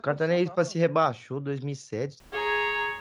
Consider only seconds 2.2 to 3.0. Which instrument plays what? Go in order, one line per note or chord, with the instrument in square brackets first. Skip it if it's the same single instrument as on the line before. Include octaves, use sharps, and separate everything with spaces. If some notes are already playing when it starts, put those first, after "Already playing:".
[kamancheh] G#4 A#5 [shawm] C#5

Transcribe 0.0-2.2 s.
os caras tá nem aí pra se rebaixou 2007, os